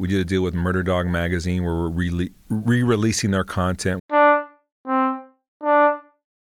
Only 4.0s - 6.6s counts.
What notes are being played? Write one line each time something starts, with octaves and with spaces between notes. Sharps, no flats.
D4
C4
D4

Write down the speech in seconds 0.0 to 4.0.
We did a deal with Murder Dog Magazine where we're re- re-releasing their content.